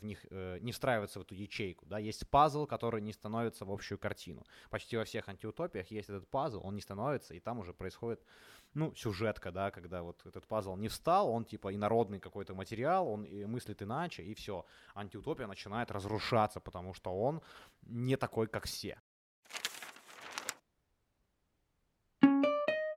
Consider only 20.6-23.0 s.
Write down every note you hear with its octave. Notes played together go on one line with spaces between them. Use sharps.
C#4
D5
D#5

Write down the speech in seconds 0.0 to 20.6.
в них э, не встраивается в эту ячейку, да, есть пазл, который не становится в общую картину. Почти во всех антиутопиях есть этот пазл, он не становится, и там уже происходит, ну, сюжетка, да, когда вот этот пазл не встал, он типа инородный какой-то материал, он мыслит иначе, и все. Антиутопия начинает разрушаться, потому что он не такой, как все.